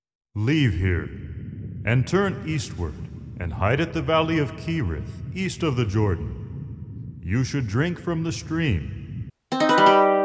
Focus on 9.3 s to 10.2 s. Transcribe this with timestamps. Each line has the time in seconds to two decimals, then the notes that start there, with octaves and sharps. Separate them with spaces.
9.52 C4
9.60 D#4
9.69 B4
9.78 G3
9.86 G4